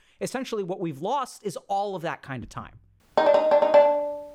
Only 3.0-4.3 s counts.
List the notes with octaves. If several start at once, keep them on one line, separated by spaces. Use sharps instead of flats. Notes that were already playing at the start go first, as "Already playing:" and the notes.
D#4
D4
D#4
D4
D#4
D4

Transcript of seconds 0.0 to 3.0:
essentially what we've lost is all of that kind of time